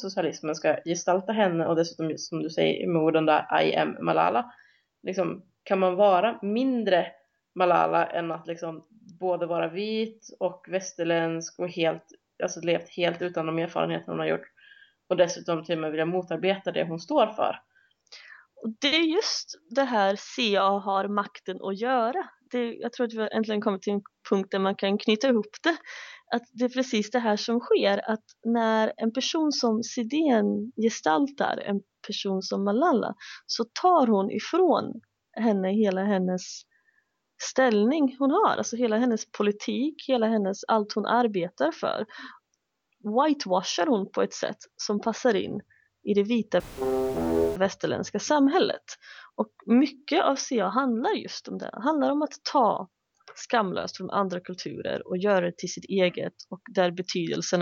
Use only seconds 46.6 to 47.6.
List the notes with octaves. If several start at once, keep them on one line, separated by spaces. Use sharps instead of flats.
C3
E2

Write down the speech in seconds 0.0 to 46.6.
socialismen ska gestalta henne och dessutom som du säger emot den där I am Malala liksom kan man vara mindre Malala än att liksom både vara vit och västerländsk och helt, alltså levt helt utan de erfarenheter hon har gjort och dessutom till och med vilja motarbeta det hon står för. Det är just det här CA har makten att göra. Det, jag tror att vi har äntligen kommit till en punkt där man kan knyta ihop det. Att det är precis det här som sker, att när en person som Sidén gestaltar en person som Malala så tar hon ifrån henne hela hennes ställning hon har, alltså hela hennes politik, hela hennes allt hon arbetar för whitewashar hon på ett sätt som passar in i det vita